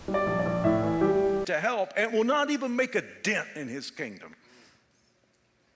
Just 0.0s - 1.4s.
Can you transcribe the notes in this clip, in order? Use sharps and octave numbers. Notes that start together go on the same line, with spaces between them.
G3
D5
A#1
D5
A#1
A2 E4 E5
E3
G3 G4 G5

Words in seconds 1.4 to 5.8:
to help and will not even make a dent in his kingdom.